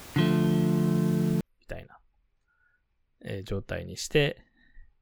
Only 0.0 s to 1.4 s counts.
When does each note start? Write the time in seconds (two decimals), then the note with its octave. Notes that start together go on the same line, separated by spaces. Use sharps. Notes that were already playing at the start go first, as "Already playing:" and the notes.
0.16 D3 F3 A3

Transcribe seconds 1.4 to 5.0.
みたいな、えー状態にして、